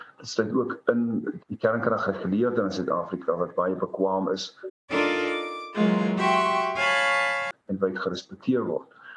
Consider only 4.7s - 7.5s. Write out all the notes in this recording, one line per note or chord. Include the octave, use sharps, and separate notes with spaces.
D4 D#4 F4 A4 A#4 D5
D6
E3 F#3 G#3 A#3 F4
F#4 G4 E5 G5 C6 C#6
C#5 F5 G#5 A5 B5 C#6